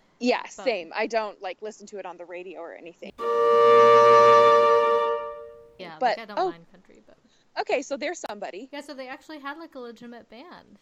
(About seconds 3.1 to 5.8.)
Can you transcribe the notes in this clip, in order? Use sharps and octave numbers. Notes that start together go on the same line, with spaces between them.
A#4 D5